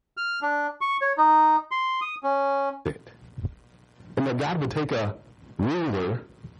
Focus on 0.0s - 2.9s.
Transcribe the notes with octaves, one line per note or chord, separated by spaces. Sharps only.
F6
D4
C#6
C#5
D#4
C6
D#6
C#4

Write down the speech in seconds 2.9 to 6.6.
it. And that God would take a ruler